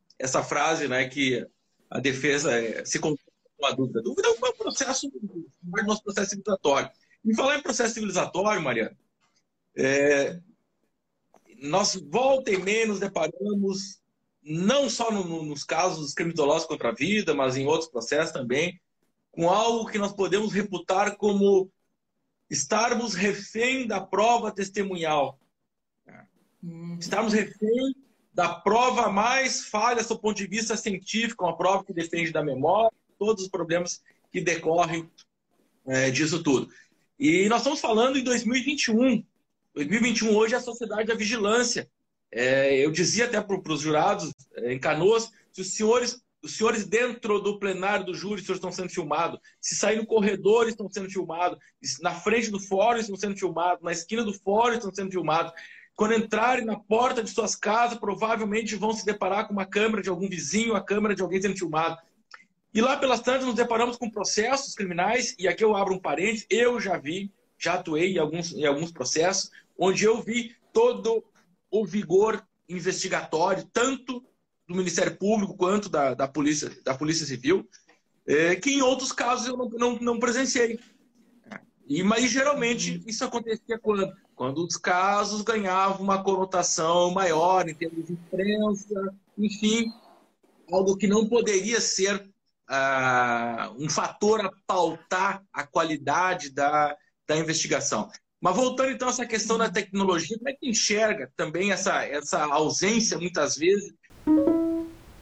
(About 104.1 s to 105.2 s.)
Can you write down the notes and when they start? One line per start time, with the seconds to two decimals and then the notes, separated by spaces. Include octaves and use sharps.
104.27 D#4
104.37 C#5
104.47 E4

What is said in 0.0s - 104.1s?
essa frase né, que a defesa é, se com a dúvida. Dúvida é um processo, mais nosso processo civilizatório. E falar em processo civilizatório, Mariana, é, nós volta e meia nos deparamos não só no, nos casos dolosos contra a vida, mas em outros processos também, com algo que nós podemos reputar como estarmos refém da prova testemunhal. Uhum. Estarmos refém da prova mais falha do ponto de vista científico, uma prova que defende da memória, todos os problemas que decorrem é, disso tudo. E nós estamos falando em 2021. 2021 hoje é a sociedade da vigilância. É, eu dizia até para os jurados é, em Canoas, se os senhores, os senhores dentro do plenário do júri os senhores estão sendo filmados, se sair no corredor estão sendo filmados, na frente do fórum estão sendo filmados, na esquina do fórum estão sendo filmados. Quando entrarem na porta de suas casas, provavelmente vão se deparar com uma câmera de algum vizinho, a câmera de alguém sendo filmado. E lá pelas tantas nos deparamos com processos criminais, e aqui eu abro um parênteses, eu já vi, já atuei em alguns, em alguns processos, onde eu vi todo o vigor investigatório, tanto do Ministério Público quanto da, da, polícia, da polícia Civil, é, que em outros casos eu não, não, não presenciei. E, mas geralmente isso acontecia quando? Quando os casos ganhavam uma conotação maior em termos de imprensa, enfim, algo que não poderia ser ah, um fator a pautar a qualidade da, da investigação. Mas voltando então a essa questão da tecnologia, como é que enxerga também essa, essa ausência, muitas vezes,